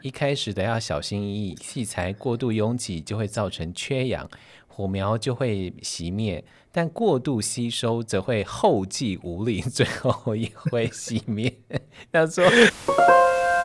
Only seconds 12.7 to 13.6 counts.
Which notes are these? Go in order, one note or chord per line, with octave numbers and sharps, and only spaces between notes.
C#5
F5
C5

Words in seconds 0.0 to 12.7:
一开始得要小心翼翼，器材过度拥挤就会造成缺氧，火苗就会熄灭。”但过度吸收则会后继无力，最后也会熄灭。他说，